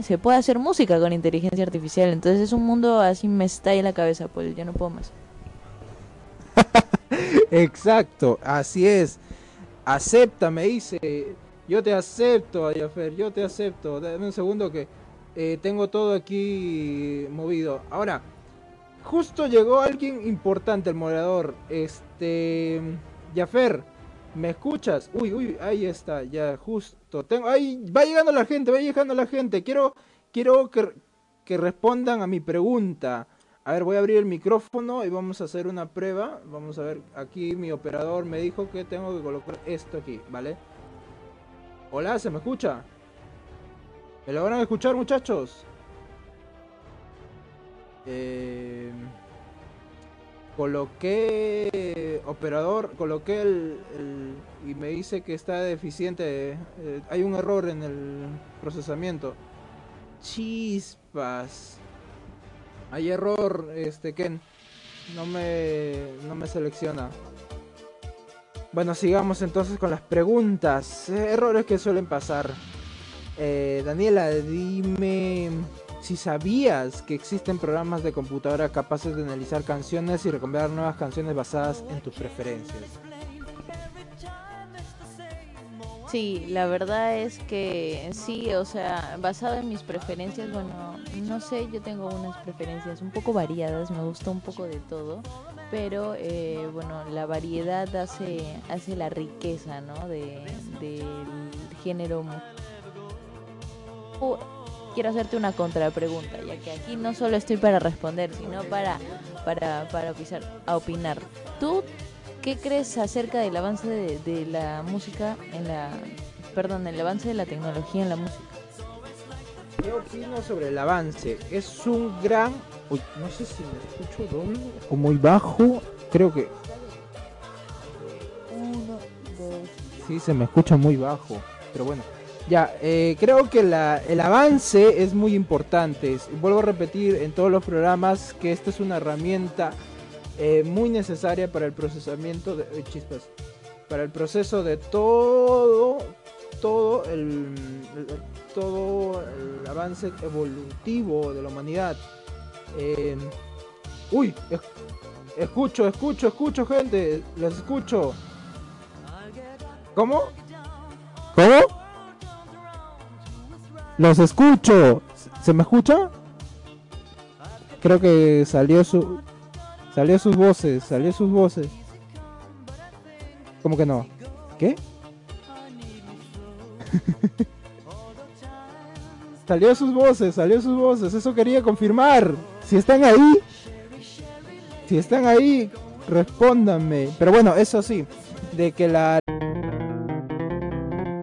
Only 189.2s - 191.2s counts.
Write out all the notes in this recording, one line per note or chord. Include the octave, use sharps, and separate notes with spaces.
A#1 D#3
D#3
A#1
F3
E3
A#2 D#3
E3
A#2
C3 D#3
C3 D#3
E3
C#2 F3
F3
C3 E3
G1 F3
F#3
F3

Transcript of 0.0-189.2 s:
se puede hacer música con inteligencia artificial, entonces es un mundo así me está en la cabeza, pues yo no puedo más. Exacto, así es. Acepta, me dice. Yo te acepto, Ayafer, yo te acepto. Dame un segundo que eh, tengo todo aquí movido. Ahora, justo llegó alguien importante, el moderador. Este. Yafer, ¿me escuchas? Uy, uy, ahí está, ya, justo. Tengo, ahí va llegando la gente, va llegando la gente. Quiero, quiero que, que respondan a mi pregunta. A ver, voy a abrir el micrófono y vamos a hacer una prueba. Vamos a ver, aquí mi operador me dijo que tengo que colocar esto aquí, ¿vale? Hola, ¿se me escucha? ¿Me logran escuchar, muchachos? Eh, coloqué operador, coloqué el, el- y me dice que está deficiente. eh, hay un error en el procesamiento. Chispas. Hay error, este Ken. No me no me selecciona. Bueno, sigamos entonces con las preguntas. Errores que suelen pasar. Eh, Daniela, dime si sabías que existen programas de computadora capaces de analizar canciones y recomendar nuevas canciones basadas en tus preferencias. Sí, la verdad es que sí, o sea, basado en mis preferencias, bueno, no sé, yo tengo unas preferencias un poco variadas, me gusta un poco de todo, pero eh, bueno, la variedad hace, hace la riqueza, ¿no? De, del género. Uh, quiero hacerte una contrapregunta, ya que aquí no solo estoy para responder, sino para, para, para opinar. ¿Tú ¿Qué crees acerca del avance de, de la música en la... Perdón, el avance de la tecnología en la música? ¿Qué opino sobre el avance? Es un gran... Uy, no sé si me escucho doble o muy bajo. Creo que... Uno, dos... Sí, se me escucha muy bajo. Pero bueno. Ya, eh, creo que la- el avance es muy importante. Vuelvo a repetir en todos los programas que esta es una herramienta eh, muy necesaria para el procesamiento de eh, chispas. Para el proceso de todo, todo el, todo el avance evolutivo de la humanidad. Eh, uy, es- escucho, escucho, escucho, gente, los escucho. ¿Cómo? ¿Cómo? Los escucho. ¿Se me escucha? Creo que salió su salió sus voces, salió sus voces. ¿Cómo que no? ¿Qué? salió sus voces, salió sus voces, eso quería confirmar. Si están ahí, si están ahí, respóndanme. Pero bueno, eso sí, de que la,